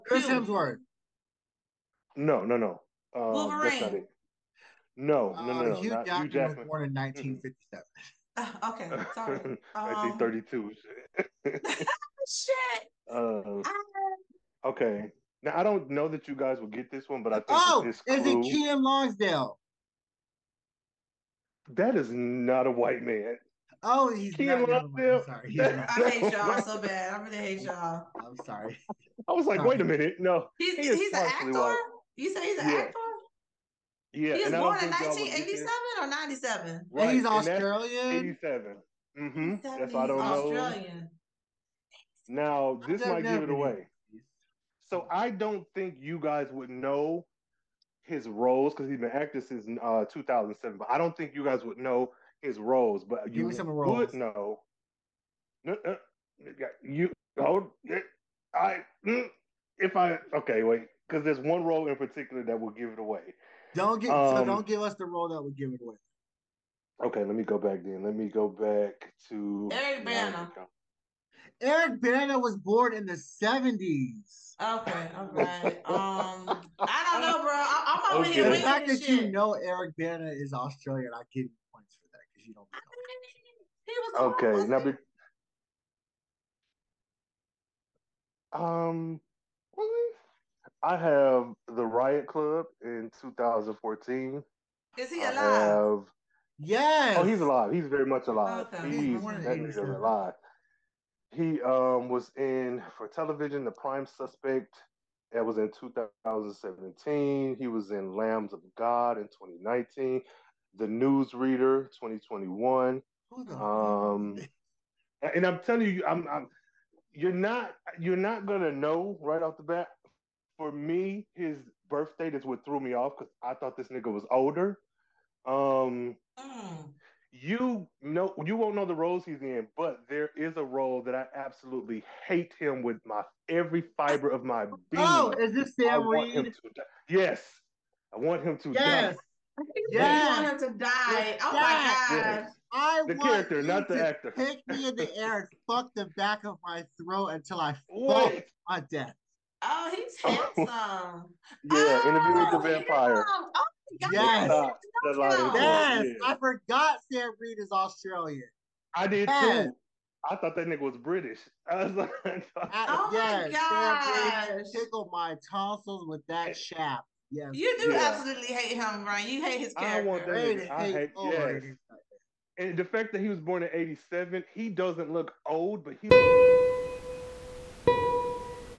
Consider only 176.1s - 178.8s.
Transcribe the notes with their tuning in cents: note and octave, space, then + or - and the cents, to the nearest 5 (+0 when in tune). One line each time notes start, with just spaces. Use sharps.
B4 +25
B4 -20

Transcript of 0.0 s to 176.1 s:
Chris Hemsworth. No, no, no. Um, that's not Wolverine. it. No, no, Uh, no, no. Hugh not Jackman, Hugh Jackman. was born in 1957. Uh, okay, sorry. Um, 1932. shit. uh, Ah. okay. Now I don't know that you guys will get this one, but I think Oh, this is it Kean Longsdale? That is not a white man. Oh, he's Kean not. never mind. I'm sorry. He's not. I hate y'all so bad. I really hate y'all. I'm sorry. I was like, Sorry. wait a minute. No, He's He is he's an actor. white. You say he's an Yeah. actor? yeah, he was and born in think y'all will get this. 1987 or 97? Right, he's and that's Australian. 87. Mm-hmm. That's why I don't know. Australian. Now this might give it away. So I don't think you guys would know his roles because he's been acting since uh, 2007. But I don't think you guys would know his roles. But Give you me some would roles. know. No, no, you hold it. I mm, if I okay wait because there's one role in particular that will give it away. Don't get so Um, don't give us the role that would give it away. Okay, let me go back then. Let me go back to Eric Bana. Eric Bana was born in the 70s. Okay, all right. Um, I don't know, bro. I, I'm over Okay. here The winging fact that shit. you know Eric Bana is Australian, I give you points for that because you don't know. He was the one, Okay, wasn't now be, um. I have the Riot Club in 2014. Is he I alive? have Yes. oh, he's alive. He's very much alive. Okay. He's He's that nigga's alive. He um was in for television, The Prime Suspect. That was in 2017. He was in Lambs of God in 2019. The Newsreader 2021. Who the Um, and I'm telling you, I'm, I'm you're not you're not gonna know right off the bat. For me, his birth date is what threw me off because I thought this nigga was older. Um, Mm. you know you won't know the roles he's in, but there is a role that I absolutely hate him with my every fiber of my being. Oh, is this Sam Reid? Yes, I want him to Yes. die. You Yes. want him to die. Oh my Yes. god. Yes. I The want character, you not the to actor. Pick me in the air and fuck the back of my throat until I fall my death. Oh, he's handsome. Yeah, interview with the Oh, vampire. yeah. Oh my god. Yes. The Yes, yeah. I forgot Sam Reid is Australian. I did Yes. too. I thought that nigga was British. I was like, I- Oh my yes, Sam Reid tickled my tonsils with that eh. shaft. Yes. You do Yeah. absolutely hate him, Ryan. You hate his I character. want that Great nigga. I hate- hate oh, yes. And the fact that he was born in '87, he doesn't look old, but he